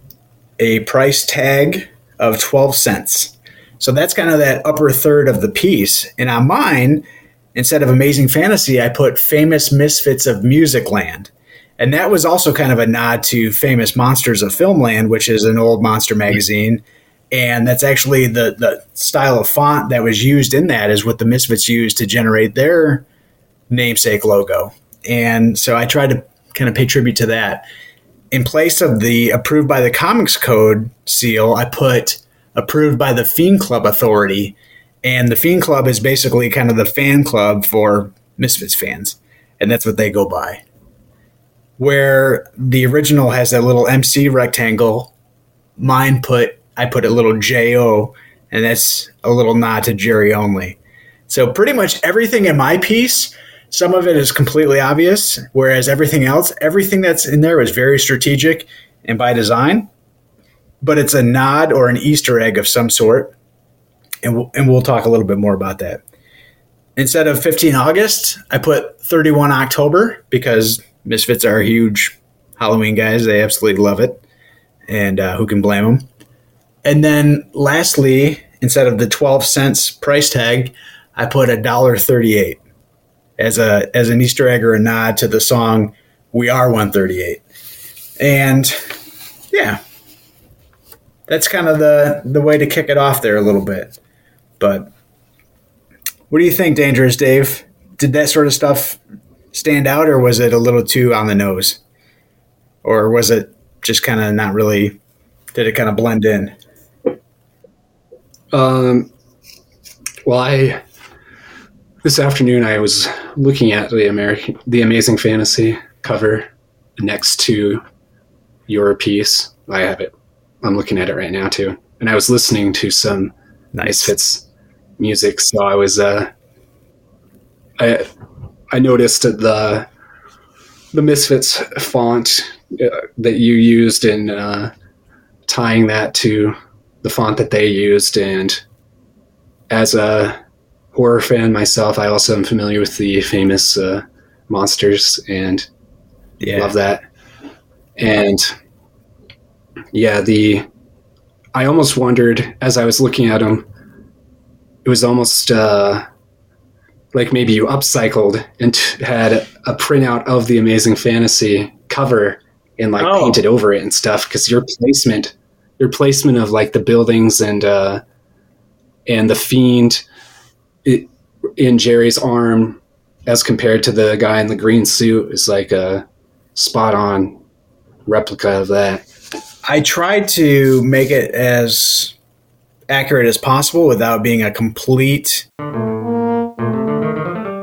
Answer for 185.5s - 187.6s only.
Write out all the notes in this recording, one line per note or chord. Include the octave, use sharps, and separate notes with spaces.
D3
A#2 A3
A2
A#3
A#2 A3
C3
D3
D#3
D#3
F3
A3
G3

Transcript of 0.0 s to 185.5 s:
a price tag of 12 cents. So that's kind of that upper third of the piece. And on mine, instead of Amazing Fantasy, I put Famous Misfits of Musicland. And that was also kind of a nod to Famous Monsters of Filmland, which is an old monster magazine. And that's actually the, the style of font that was used in that is what the Misfits used to generate their namesake logo. And so I tried to kind of pay tribute to that. In place of the approved by the Comics Code seal, I put approved by the Fiend Club Authority. And the Fiend Club is basically kind of the fan club for Misfits fans. And that's what they go by. Where the original has that little MC rectangle, mine put, I put a little JO, and that's a little nod to Jerry Only. So pretty much everything in my piece, some of it is completely obvious, whereas everything else, everything that's in there is very strategic and by design but it's a nod or an Easter egg of some sort. And we'll, and we'll talk a little bit more about that. Instead of 15 August, I put 31 October because Misfits are huge Halloween guys. They absolutely love it. And uh, who can blame them? And then lastly, instead of the 12 cents price tag, I put a dollar 38 as a as an Easter egg or a nod to the song "We Are 138." And yeah, that's kind of the the way to kick it off there a little bit. But what do you think, Dangerous Dave? Did that sort of stuff stand out, or was it a little too on the nose, or was it just kind of not really? Did it kind of blend in? Um, well, I this afternoon I was looking at the American, the Amazing Fantasy cover next to your piece. I have it. I'm looking at it right now too, and I was listening to some Nice. fits music. So I was uh, I I noticed the the Misfits font uh, that you used in uh, tying that to the font that they used, and as a horror fan myself, I also am familiar with the famous uh, monsters and Yeah. love that. And yeah, the I almost wondered as I was looking at them, it was almost uh, like maybe you upcycled and t- had a printout of the Amazing Fantasy cover and like Oh. painted over it and stuff because your placement, your placement of like the buildings and uh, and the fiend it, in Jerry's arm as compared to the guy in the green suit is like a spot on replica of that. I tried to make it as accurate as possible without being a complete,